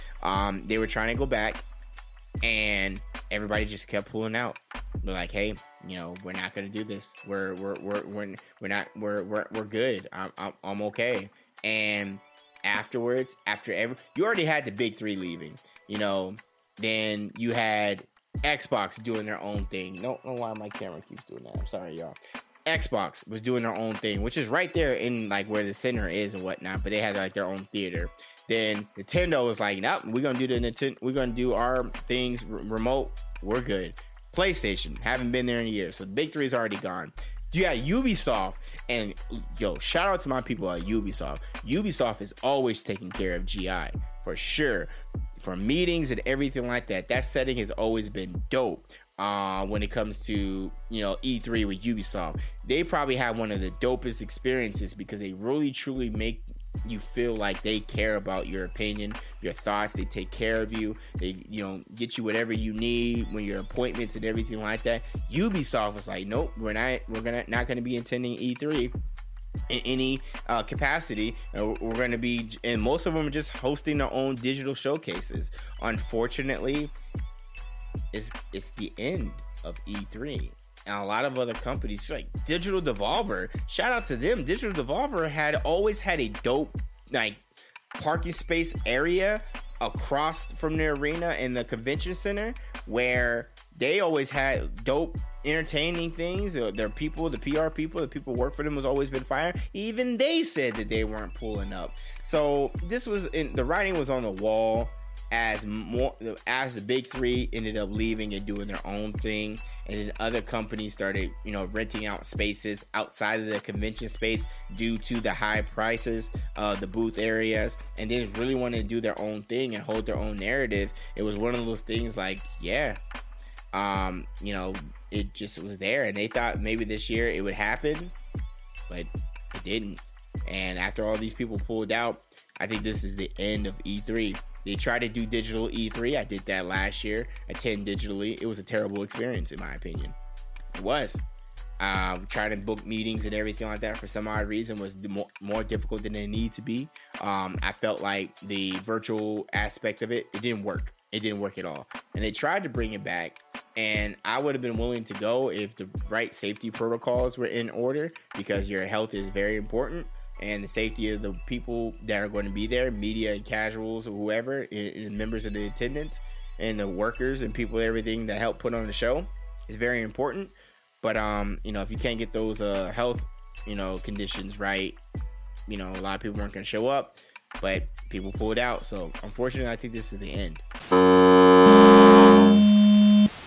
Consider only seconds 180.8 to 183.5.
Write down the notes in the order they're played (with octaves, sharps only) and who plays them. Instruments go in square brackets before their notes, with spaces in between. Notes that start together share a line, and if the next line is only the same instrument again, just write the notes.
[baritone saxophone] F#2
[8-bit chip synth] G#3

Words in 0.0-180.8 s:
Um, they were trying to go back and everybody just kept pulling out. They're like, hey, you know, we're not gonna do this. We're we're we're we're, we're not we're we're we're good. I'm, I'm I'm okay. And afterwards, after every you already had the big three leaving, you know, then you had Xbox doing their own thing. No, know why my camera keeps doing that. I'm sorry, y'all. Xbox was doing their own thing, which is right there in like where the center is and whatnot. But they had like their own theater. Then Nintendo was like, "Nope, we're gonna do the Nintendo. We're gonna do our things r- remote. We're good." PlayStation haven't been there in years, so big three is already gone. Yeah, Ubisoft and yo, shout out to my people at Ubisoft. Ubisoft is always taking care of GI for sure for meetings and everything like that. That setting has always been dope. Uh, when it comes to you know E3 with Ubisoft, they probably have one of the dopest experiences because they really truly make you feel like they care about your opinion, your thoughts. They take care of you. They you know get you whatever you need when your appointments and everything like that. Ubisoft was like, nope, we're not we're gonna not gonna be attending E3 in any uh, capacity. Uh, we're going to be, and most of them are just hosting their own digital showcases. Unfortunately, it's it's the end of E3. And a lot of other companies, like Digital Devolver, shout out to them. Digital Devolver had always had a dope like parking space area across from the arena in the convention center where they always had dope entertaining things. Uh, their people the pr people the people work for them was always been fired even they said that they weren't pulling up. So this was in the writing was on the wall as more as the big three ended up leaving and doing their own thing. And then other companies started you know renting out spaces outside of the convention space due to the high prices of the booth areas. And they just really wanted to do their own thing and hold their own narrative. It was one of those things like yeah um, you know, it just was there, and they thought maybe this year it would happen, but it didn't. And after all these people pulled out, I think this is the end of E3. They tried to do digital E3. I did that last year. Attend digitally. It was a terrible experience, in my opinion. It was. Um, trying to book meetings and everything like that for some odd reason was more, more difficult than it needed to be. Um, I felt like the virtual aspect of it, it didn't work. It didn't work at all. And they tried to bring it back, and I would have been willing to go if the right safety protocols were in order because your health is very important and the safety of the people that are going to be there, media and casuals or whoever, and members of the attendance and the workers and people, everything that help put on the show is very important. But um, you know, if you can't get those uh health, you know, conditions right, you know, a lot of people weren't going to show up, but people pulled out. So unfortunately, I think this is the end.